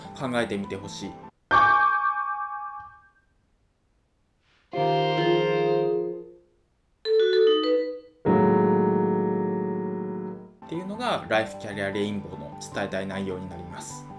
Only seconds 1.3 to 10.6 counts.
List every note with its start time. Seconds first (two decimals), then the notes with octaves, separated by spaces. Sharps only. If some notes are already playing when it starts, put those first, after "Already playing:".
1.51 G#5 C#6 D6 G6
4.73 D#3 F4 G4 A#4 C5
5.18 F3 G#4
7.05 A4
7.20 F#4
7.33 A4
7.47 D#4
7.64 B4
8.25 A2 D#3 F#3 G#3 A#3